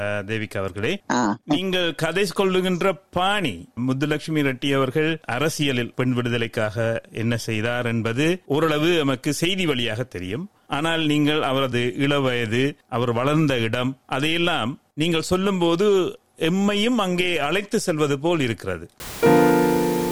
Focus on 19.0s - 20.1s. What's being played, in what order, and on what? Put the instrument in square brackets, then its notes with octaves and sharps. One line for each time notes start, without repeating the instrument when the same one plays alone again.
[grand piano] D3 F3 B3 F4 A#4